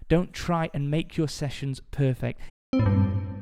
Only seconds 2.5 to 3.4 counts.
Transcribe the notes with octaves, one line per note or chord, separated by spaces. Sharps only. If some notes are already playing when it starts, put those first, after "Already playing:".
C4
A2
G2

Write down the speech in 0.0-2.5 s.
Don't try and make your sessions perfect.